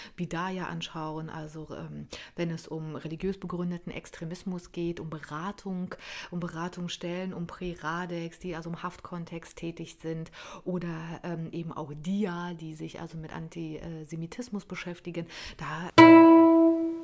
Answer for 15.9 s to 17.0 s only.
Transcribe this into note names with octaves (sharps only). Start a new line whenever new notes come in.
E4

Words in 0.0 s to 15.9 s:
Bidaya anschauen, also wenn es um religiös begründeten Extremismus geht, um Beratung, um Beratungsstellen, um Pre-Radex, die also im Haftkontext tätig sind oder ähm, eben auch DIA, die sich also mit Antisemitismus beschäftigen. Da